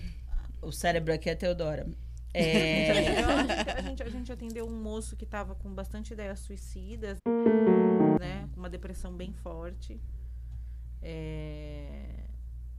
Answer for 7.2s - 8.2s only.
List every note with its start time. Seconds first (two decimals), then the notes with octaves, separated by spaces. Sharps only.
7.26 A#3
7.46 A3
7.66 F#3
8.00 D#3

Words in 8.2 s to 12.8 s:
né? Com uma depressão bem forte. É,